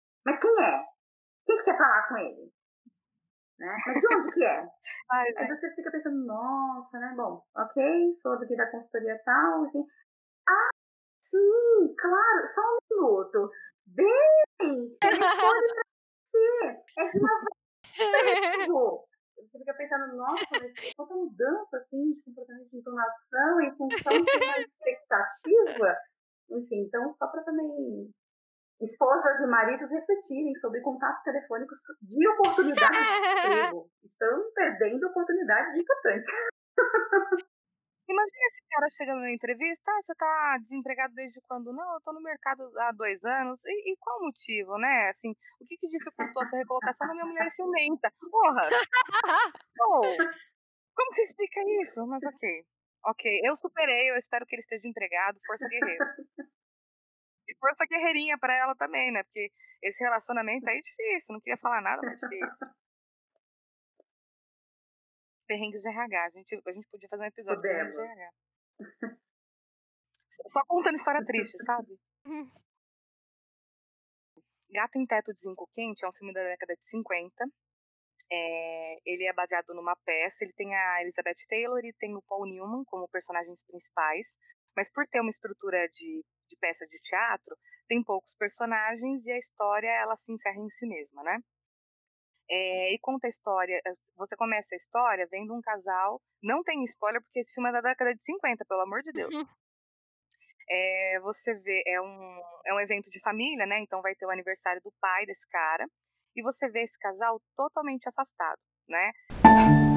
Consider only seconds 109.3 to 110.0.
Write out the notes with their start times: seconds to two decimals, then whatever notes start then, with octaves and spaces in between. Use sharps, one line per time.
109.44 A3 A5
109.66 D3